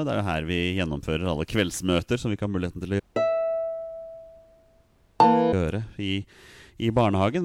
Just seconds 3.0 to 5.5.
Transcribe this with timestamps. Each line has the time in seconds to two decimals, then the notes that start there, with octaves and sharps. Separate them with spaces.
3.16 E5
5.20 E3 A#3 A5